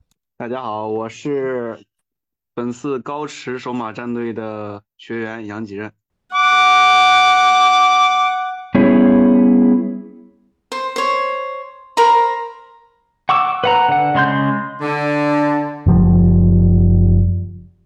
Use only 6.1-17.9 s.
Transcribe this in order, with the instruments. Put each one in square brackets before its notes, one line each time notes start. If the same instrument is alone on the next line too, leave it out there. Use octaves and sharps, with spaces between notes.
[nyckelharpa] F#5 [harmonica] D6
[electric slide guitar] G3 B3 C#4 E4 G#4 C#5
[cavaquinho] C5
C5 C#5
A#4 C5 A#5 B5
[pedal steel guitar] F#5 C#6 D6 E6
B4 F#5 A#5
D3 F#5
C#3 G#3 C6 G6
[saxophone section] D3
[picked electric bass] F#1 F3 G3